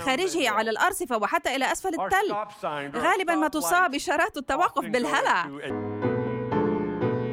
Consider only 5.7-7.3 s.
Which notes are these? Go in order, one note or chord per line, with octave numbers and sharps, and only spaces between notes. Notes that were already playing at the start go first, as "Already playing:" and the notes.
Already playing: G#2 G#3 B3
C2 B2 A3 B4
B4
D2 D3 F3 G#3 A4
B2 A3 B4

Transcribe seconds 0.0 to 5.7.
خارجه على الأرصفة وحتى إلى أسفل التل. غالبا ما تصاب إشارات التوقف بالهلع